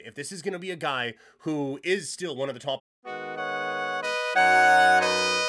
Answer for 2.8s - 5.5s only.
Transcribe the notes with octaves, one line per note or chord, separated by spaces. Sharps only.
D#3 G#3 B3 F#4
C#5 F#5
B4 D#5
F#2 F#3 D#4 C#5 F#5
B4 D#5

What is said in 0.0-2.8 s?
If this is going to be a guy who is still one of the top